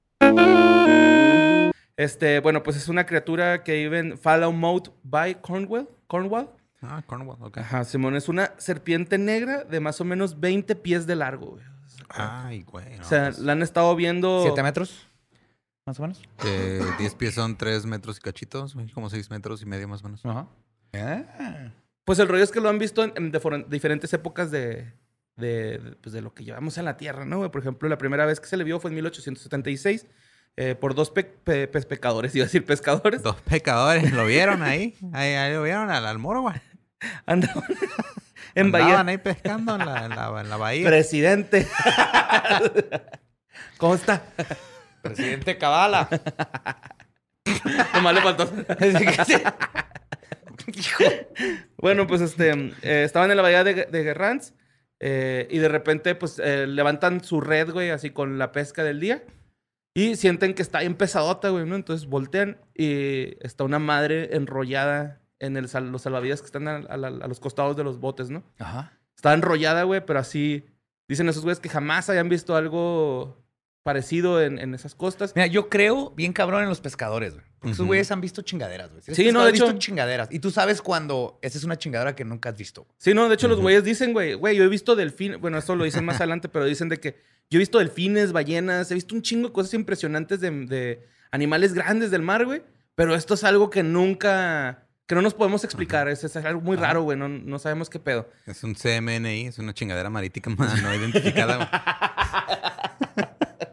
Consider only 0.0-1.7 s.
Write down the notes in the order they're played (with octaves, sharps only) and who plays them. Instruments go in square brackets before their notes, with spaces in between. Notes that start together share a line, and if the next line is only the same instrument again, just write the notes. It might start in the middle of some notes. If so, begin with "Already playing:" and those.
[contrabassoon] A2 [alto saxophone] C#4
[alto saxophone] F4
F#4
F4
[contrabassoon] A#2 [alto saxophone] D#4
[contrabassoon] C#3
D3
E3
D#3
F3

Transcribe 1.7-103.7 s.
Este, bueno, pues es una criatura que vive en Fallowmouth by Cornwall. Cornwall. Ah, Cornwall, ok. Ajá, Simón. Es una serpiente negra de más o menos 20 pies de largo, güey. Ay, güey. no, o sea, pues, la han estado viendo... ¿Siete metros? Más o menos. eh, 10 pies son 3 metros y cachitos, güey, como 6 metros y medio más o menos. Ajá. Ah. Pues el rollo es que lo han visto en, en difer- diferentes épocas de, de, de, pues, de lo que llevamos en la Tierra, ¿no? Por ejemplo, la primera vez que se le vio fue en 1876 eh, por dos pe- pe- pes- pecadores, iba a decir pescadores. Dos pecadores, ¿lo vieron ahí? Ahí, ahí lo vieron al almoro, güey. Andaban en Andaban Bahía. ahí pescando en la, en la, en la bahía. Presidente. ¿Cómo está? Presidente Cabala. Nomás le faltó. Bueno, pues este, eh, estaban en la bahía de, de Guerrans eh, y de repente, pues, eh, levantan su red, güey, así con la pesca del día. Y sienten que está bien pesadota, güey, ¿no? Entonces voltean y está una madre enrollada en el sal- los salvavidas que están a, a la- a los costados de los botes, ¿no? Ajá. Está enrollada, güey, pero así... Dicen esos güeyes que jamás hayan visto algo parecido en, en esas costas. Mira, yo creo bien cabrón en los pescadores, güey. Porque esos güeyes han visto chingaderas, güey. Si Sí, no, de visto hecho- chingaderas. Y tú sabes cuando esa es una chingadera que nunca has visto. Sí, no, de hecho los güeyes dicen, güey, güey, yo he visto delfines, bueno, esto lo dicen más adelante, pero dicen de que yo he visto delfines, ballenas, he visto un chingo de cosas impresionantes de, de animales grandes del mar, güey, pero esto es algo que nunca, que no nos podemos explicar, es, es algo muy raro, güey, no, no sabemos qué pedo. Es un CMNI, es una chingadera marítima no identificada.